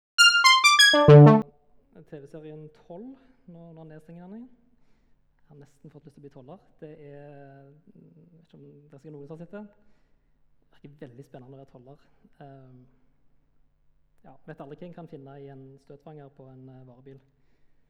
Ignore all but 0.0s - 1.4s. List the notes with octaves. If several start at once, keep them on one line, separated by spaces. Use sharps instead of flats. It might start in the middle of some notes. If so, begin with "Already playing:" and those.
F6
C6
D6
G#6
D4
D3
A3